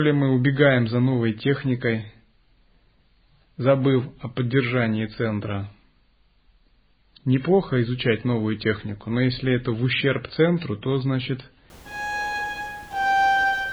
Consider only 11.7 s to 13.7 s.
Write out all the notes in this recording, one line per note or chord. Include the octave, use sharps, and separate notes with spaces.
G#5
G5